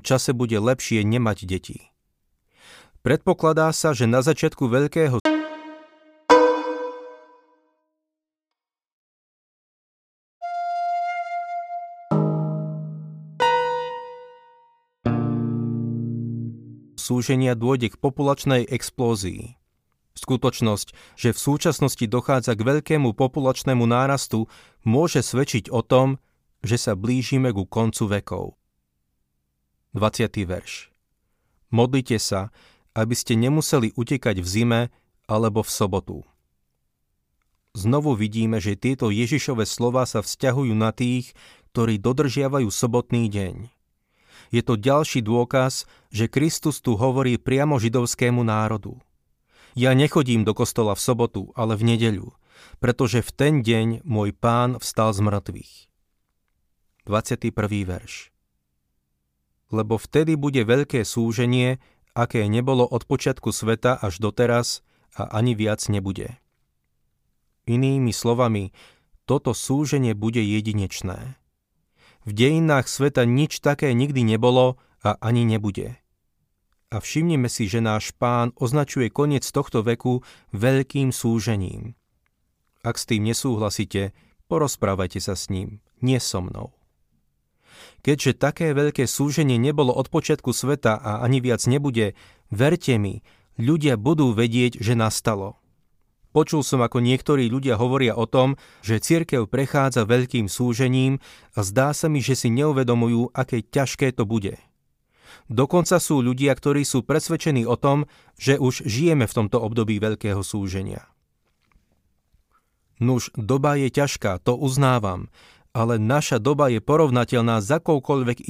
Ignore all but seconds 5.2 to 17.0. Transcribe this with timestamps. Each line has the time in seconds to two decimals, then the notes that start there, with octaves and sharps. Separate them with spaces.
5.25 D#4
6.30 D#4 B4
10.41 F5
12.11 D#3 G#3
13.40 B4 A#5
15.06 A#2 D3